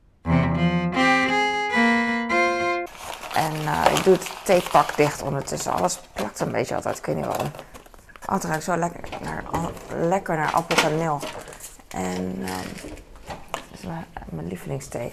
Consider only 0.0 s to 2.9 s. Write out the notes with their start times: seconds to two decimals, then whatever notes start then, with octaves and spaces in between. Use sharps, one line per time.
0.25 E2 C3
0.56 F3
0.95 C4 G4
1.30 G#4
1.71 A#3 B4
2.30 F4 C5